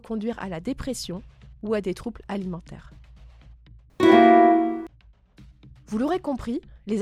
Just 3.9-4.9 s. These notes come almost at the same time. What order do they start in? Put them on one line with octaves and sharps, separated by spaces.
F#4 E4 B3 G4 A#3